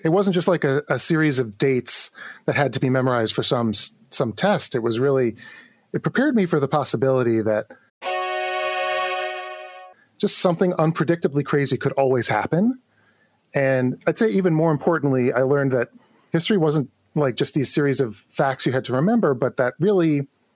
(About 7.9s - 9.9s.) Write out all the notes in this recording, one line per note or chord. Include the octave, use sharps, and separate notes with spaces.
F#4 C#5 D#5